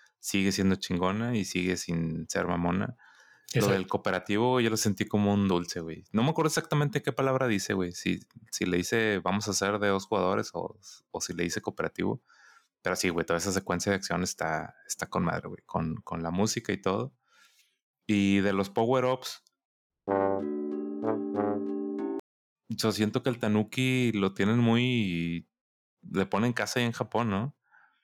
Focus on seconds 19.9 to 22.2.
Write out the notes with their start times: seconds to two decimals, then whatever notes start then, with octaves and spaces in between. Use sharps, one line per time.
20.07 G2 A3 D4 F#4
20.39 A3 D4 F#4
20.72 A3 D4 G4
21.02 A2 A3 D4 G4
21.34 G#2 A3 D4 G4
21.66 A3 D4 G4
21.99 C#4 E4 G4